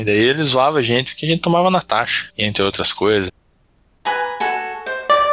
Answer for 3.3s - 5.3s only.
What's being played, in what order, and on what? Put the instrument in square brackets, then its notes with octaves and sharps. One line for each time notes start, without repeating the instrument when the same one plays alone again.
[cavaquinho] B4 G#5 A#5
F#4 A4 G#5
C5
[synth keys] D5 [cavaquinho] D6